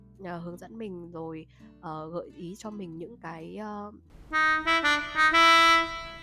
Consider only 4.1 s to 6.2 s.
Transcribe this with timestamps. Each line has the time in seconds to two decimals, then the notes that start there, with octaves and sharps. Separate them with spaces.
4.33 D#4
4.66 E4
4.83 D4
5.16 D#4
5.33 E4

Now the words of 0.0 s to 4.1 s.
uh, hướng dẫn mình rồi uh, gợi ý cho mình những cái uh,